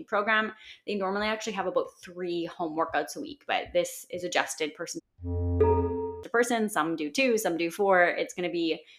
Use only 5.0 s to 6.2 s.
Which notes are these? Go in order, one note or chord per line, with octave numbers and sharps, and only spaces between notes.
F2
A4 A#5